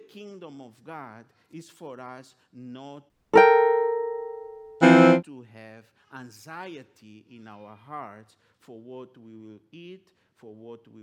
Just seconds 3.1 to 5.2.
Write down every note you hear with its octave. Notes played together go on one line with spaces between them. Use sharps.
A4 A#4 G5
E3 F3 C4